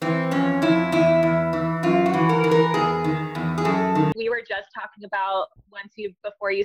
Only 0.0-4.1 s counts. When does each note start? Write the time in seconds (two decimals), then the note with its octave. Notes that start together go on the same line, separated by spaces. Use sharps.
0.02 E3 C4
0.31 F2 C#4
0.62 F2 E4
0.92 E2 E4
1.23 E2
1.53 E3
1.83 F#2 F4
2.06 F#4
2.13 E3
2.29 A#4
2.44 E3
2.51 A#4
2.74 E2 G#4
3.04 D#3
3.35 E2
3.58 G#4
3.65 F#2 A4
3.95 D#3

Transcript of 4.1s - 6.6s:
we were just talking about once you before you